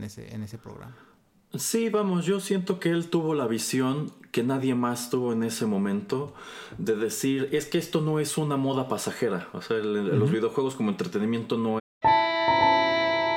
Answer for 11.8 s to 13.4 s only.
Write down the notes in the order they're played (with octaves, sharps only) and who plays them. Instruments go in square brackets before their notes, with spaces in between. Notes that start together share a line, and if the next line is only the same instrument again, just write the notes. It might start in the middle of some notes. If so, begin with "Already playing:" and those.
[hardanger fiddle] E4 [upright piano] A5
[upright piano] A#5
A5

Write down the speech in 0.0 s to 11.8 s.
ese, en ese programa. Sí, vamos, yo siento que él tuvo la visión que nadie más tuvo en ese momento de decir, es que esto no es una moda pasajera, o sea, los videojuegos como entretenimiento no